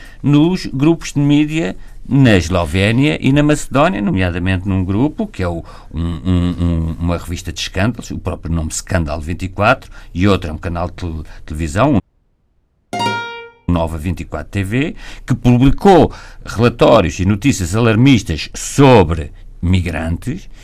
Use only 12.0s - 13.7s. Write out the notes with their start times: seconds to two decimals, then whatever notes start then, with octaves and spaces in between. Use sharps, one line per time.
12.93 F5
12.99 A#5
13.06 A#4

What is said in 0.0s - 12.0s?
nos grupos de mídia na Eslovénia e na Macedónia, nomeadamente num grupo que é o, um, um, uma revista de escândalos, o próprio nome Scandal 24, e outro é um canal de televisão, o